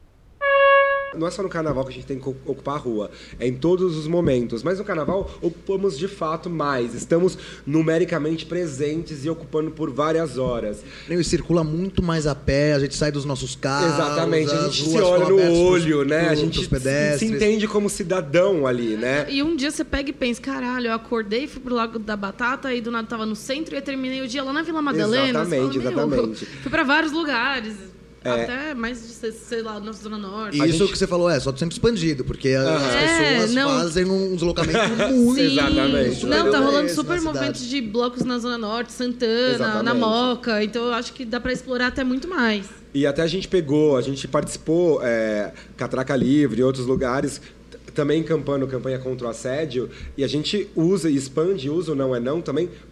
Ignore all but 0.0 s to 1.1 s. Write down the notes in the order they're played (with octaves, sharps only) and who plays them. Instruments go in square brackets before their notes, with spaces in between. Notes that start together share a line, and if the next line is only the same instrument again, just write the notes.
[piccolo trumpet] C#5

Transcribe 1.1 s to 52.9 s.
não é só no carnaval que a gente tem que ocupar a rua, é em todos os momentos. Mas no carnaval ocupamos de fato mais, estamos numericamente presentes e ocupando por várias horas. E circula muito mais a pé, a gente sai dos nossos carros. Exatamente, a gente se olha no abertas pros- olho, né? A pros- gente pros se- pedestres. se entende como cidadão ali, né? E um dia você pega e pensa, caralho, eu acordei, fui pro Lago da Batata, aí do nada tava no centro e eu terminei o dia lá na Vila Madalena. Exatamente, fala, exatamente. Fui pra vários lugares. É. Até mais de, sei- lá, na Zona Norte. A isso gente- que você falou é só sempre expandido, porque as É, pessoas não. fazem um deslocamento muito. Sim. Exatamente. Não, tá rolando Esse, super movimentos de blocos na Zona Norte, Santana, Exatamente. na Moca. Então eu acho que dá pra explorar até muito mais. E até a gente pegou, a gente participou, é, Catraca Livre e outros lugares, também encampando campanha contra o assédio, e a gente usa e expande, usa o não é não também